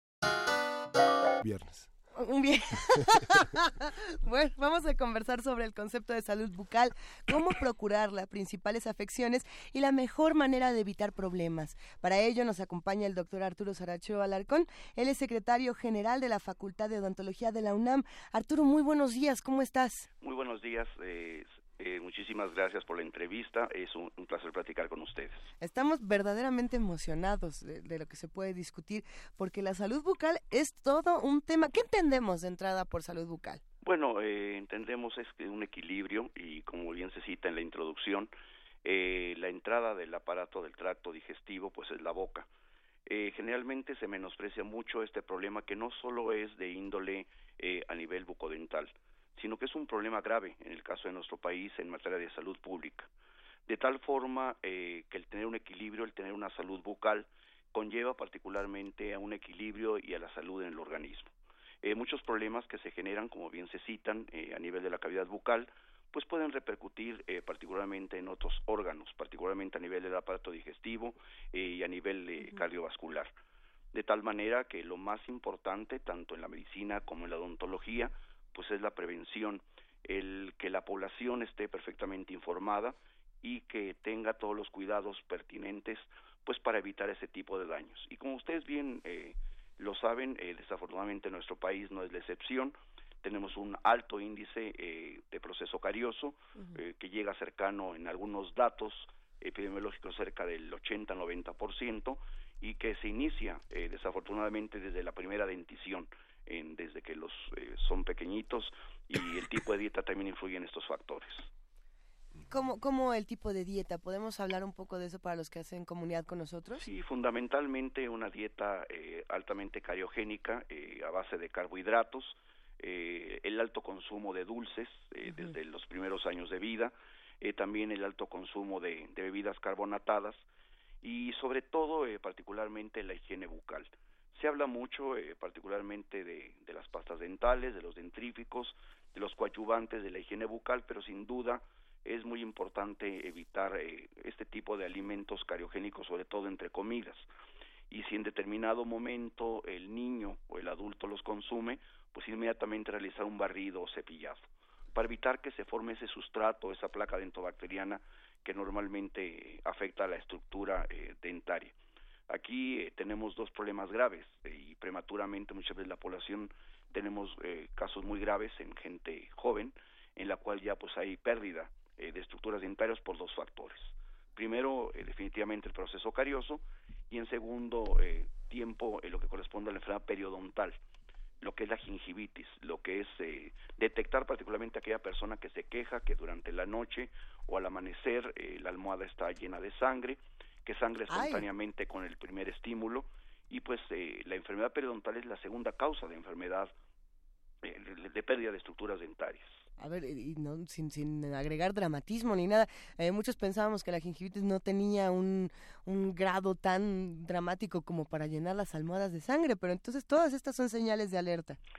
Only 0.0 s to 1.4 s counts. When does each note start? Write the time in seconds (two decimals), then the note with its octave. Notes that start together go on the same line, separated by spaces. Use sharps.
0.23 G#3 F4 F#4
0.47 B3 D4 B4
0.94 C#4 D#4 F#4 B4 F5
1.07 D6
1.23 C5 D#5 G5